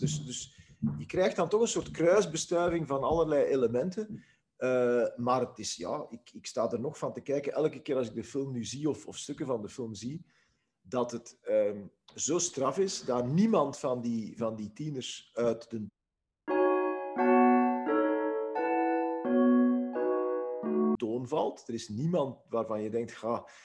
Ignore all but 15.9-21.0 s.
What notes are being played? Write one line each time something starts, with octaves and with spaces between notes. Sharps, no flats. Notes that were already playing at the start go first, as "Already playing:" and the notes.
D#4 F#4 C#5 G#5
B3 F#4 C#5 F#5 A5
D#4 A4 C#5
E4 B4 F#5 A5
B3 F#4 C#5
D#4 F#4 B4 D#5 G#5
A3 D#4 F#4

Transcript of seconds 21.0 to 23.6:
toon valt. Er is niemand waarvan je denkt, ga,